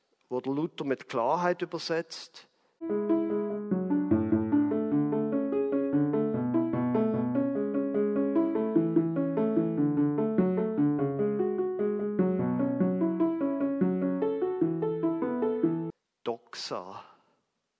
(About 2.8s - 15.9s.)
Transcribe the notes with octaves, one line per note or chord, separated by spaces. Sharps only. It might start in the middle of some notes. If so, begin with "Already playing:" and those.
Already playing: E4
G#3
E4
G#3
G#3
F#3
D4
A2
A2
D4
A3
D3
A3
C#4
G#4
C#4
D3
A3
B2
E4
B2
A3
B2
C#4
G#3
C#4
G#3
C#4
E4
A3
E3
E3
C#4
A3
E3
D3
D3
A3
F#3
A3
D3
C#3
G#3
F#4
F#4
G#3
G#3
F#3
B2
C#4
F#3
E4
E4
C#4
C#4
F#3
C#4
A4
F#4
E3
A4
E4
B3
A4
E3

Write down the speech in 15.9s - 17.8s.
Doxa.